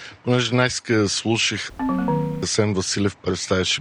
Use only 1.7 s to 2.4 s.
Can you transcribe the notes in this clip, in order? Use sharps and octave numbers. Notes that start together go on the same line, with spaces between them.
C4
F#3
A#3
D#3